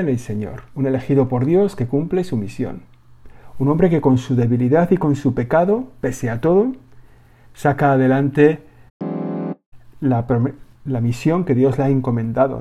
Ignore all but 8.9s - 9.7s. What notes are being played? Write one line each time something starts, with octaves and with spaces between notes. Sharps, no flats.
E3 F#3 G#3 C4 D4